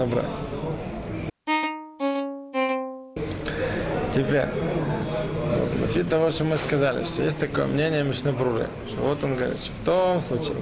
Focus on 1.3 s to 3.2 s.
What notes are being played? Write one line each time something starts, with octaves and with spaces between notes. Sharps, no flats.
D#4
C#4
C4